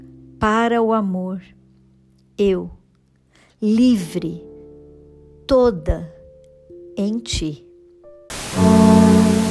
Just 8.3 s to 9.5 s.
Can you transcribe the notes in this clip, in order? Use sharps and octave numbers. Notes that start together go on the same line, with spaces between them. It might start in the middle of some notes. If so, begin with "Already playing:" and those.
F#2 A3